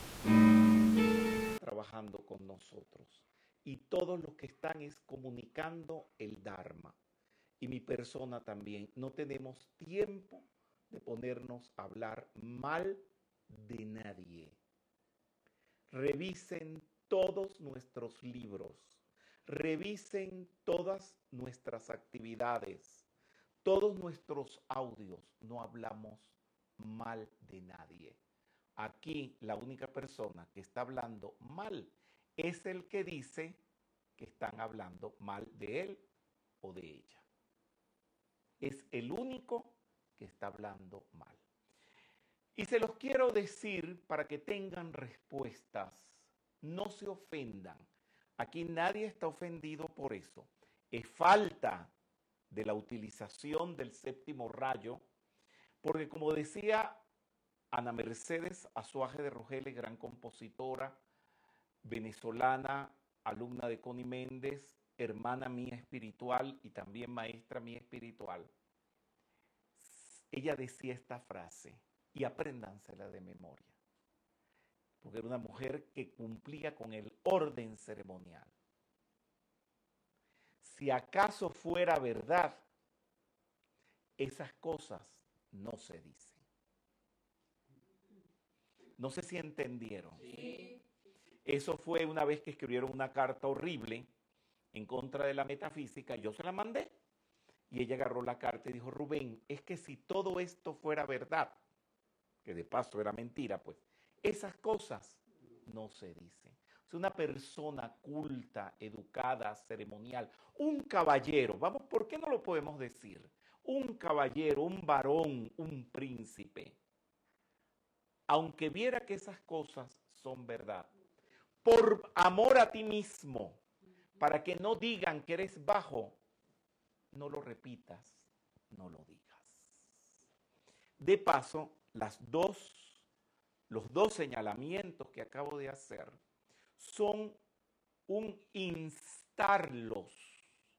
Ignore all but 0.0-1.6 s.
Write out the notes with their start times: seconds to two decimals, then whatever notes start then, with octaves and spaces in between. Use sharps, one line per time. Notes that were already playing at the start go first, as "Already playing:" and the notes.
0.24 A2 G3 D#4
0.93 A4 A#4